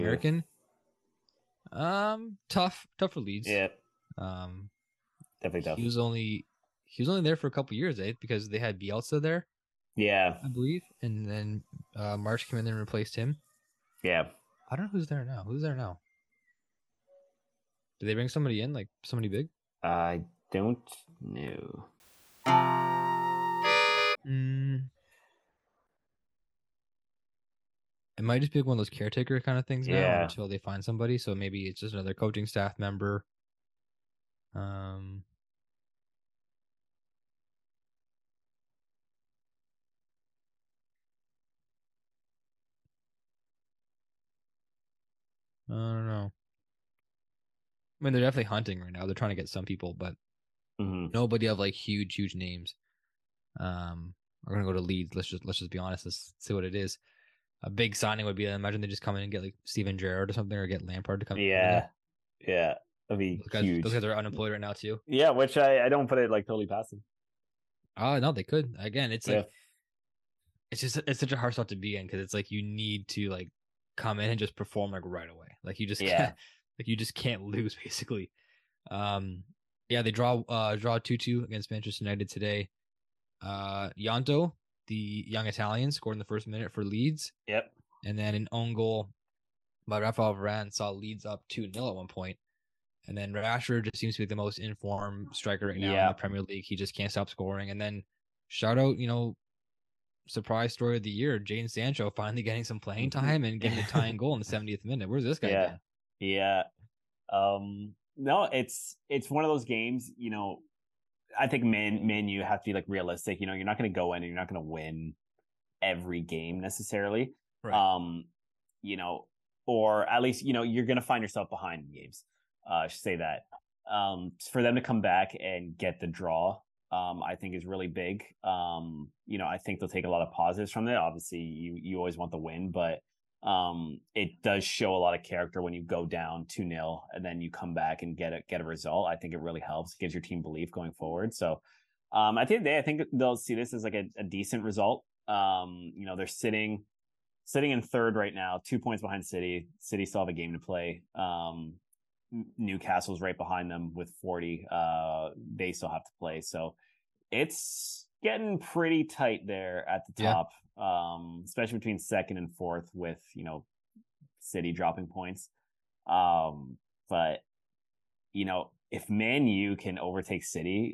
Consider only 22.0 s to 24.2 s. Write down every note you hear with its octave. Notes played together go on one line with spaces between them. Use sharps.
C3 F3 A#5
G#4 B4 D5 G#6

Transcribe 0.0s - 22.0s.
American. Um, tough, tough for Leeds. Yeah. Um, Definitely tough. he was only he was only there for a couple years, eh? Because they had Bielsa there, Yeah. I believe, and then uh, Marsch came in and replaced him. Yeah. I don't know who's there now. Who's there now? Did they bring somebody in, like somebody big? I don't know.